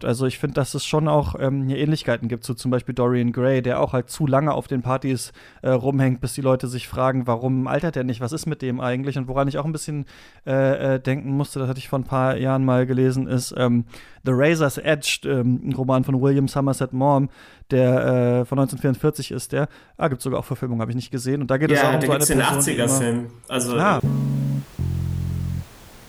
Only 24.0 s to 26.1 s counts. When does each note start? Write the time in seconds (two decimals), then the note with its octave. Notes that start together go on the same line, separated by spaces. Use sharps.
24.03 C#3 G#3 A#3
24.79 F1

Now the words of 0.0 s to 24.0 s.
Also ich finde, dass es schon auch ähm, hier Ähnlichkeiten gibt zu zum Beispiel Dorian Gray, der auch halt zu lange auf den Partys äh, rumhängt, bis die Leute sich fragen, warum altert er nicht, was ist mit dem eigentlich? Und woran ich auch ein bisschen äh, äh denken musste, das hatte ich vor ein paar Jahren mal gelesen, ist ähm, The Razor's Edge, ähm, ein Roman von William Somerset Maugham, der äh, von 1944 ist der. Ah, gibt sogar auch Verfilmung, habe ich nicht gesehen. Und da geht ja, es auch um so eine den 80er-Film, also ah.